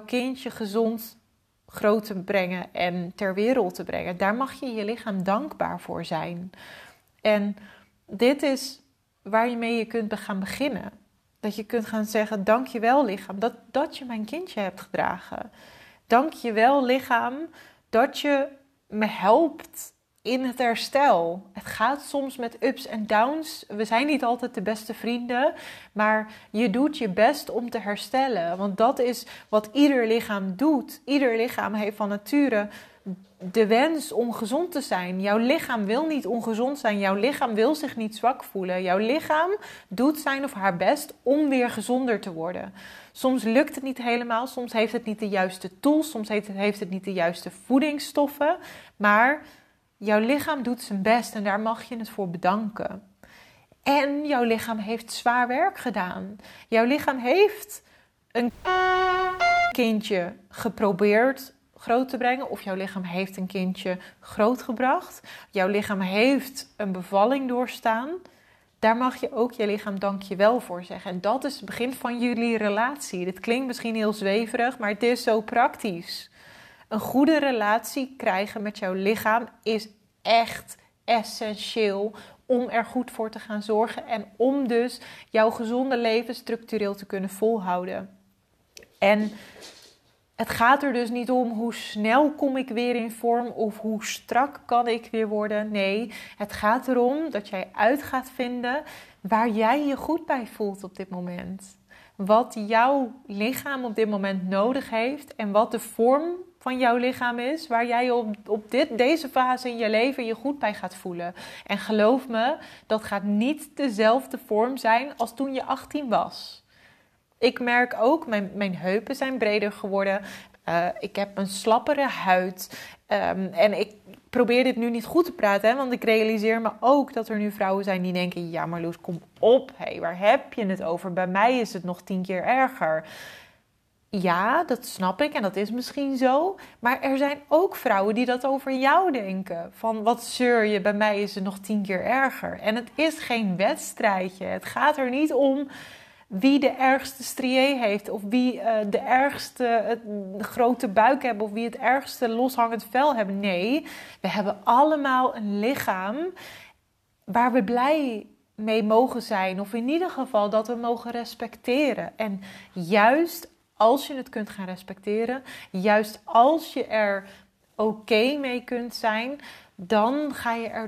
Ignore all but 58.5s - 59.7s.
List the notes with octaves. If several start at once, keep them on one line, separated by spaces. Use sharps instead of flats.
F#4
F5